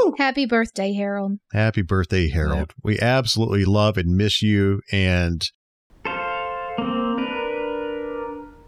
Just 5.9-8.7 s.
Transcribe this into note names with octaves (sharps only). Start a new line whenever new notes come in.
A4 C5 F5
A#3 C4
D4 A#4 B4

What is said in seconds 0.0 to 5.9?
Happy birthday, Harold. Happy birthday, Harold. We absolutely love and miss you. And